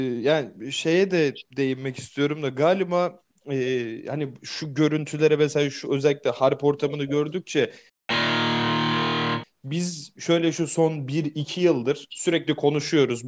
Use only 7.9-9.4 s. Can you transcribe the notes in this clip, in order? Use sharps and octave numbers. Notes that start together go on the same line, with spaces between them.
A#2 D#3